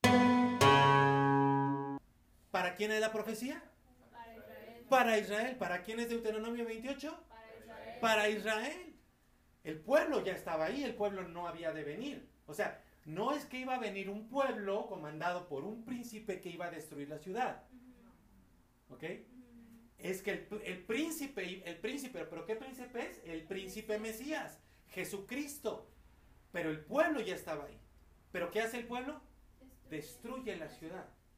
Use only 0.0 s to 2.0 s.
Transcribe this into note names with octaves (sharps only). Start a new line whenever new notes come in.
B3
C#3